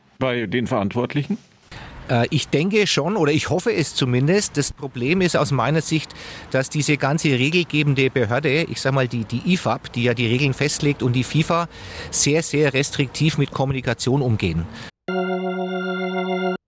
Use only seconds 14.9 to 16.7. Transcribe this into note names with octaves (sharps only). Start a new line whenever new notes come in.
F#3 F5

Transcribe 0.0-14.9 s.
bei den Verantwortlichen? Äh, ich denke schon oder ich hoffe es zumindest. Das Problem ist aus meiner Sicht, dass diese ganze regelgebende Behörde, ich sage mal die, die IFAB, die ja die Regeln festlegt und die FIFA sehr, sehr restriktiv mit Kommunikation umgehen.